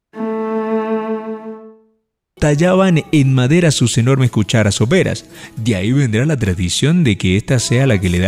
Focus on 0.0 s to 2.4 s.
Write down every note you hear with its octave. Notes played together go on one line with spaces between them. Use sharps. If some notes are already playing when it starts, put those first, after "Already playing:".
A3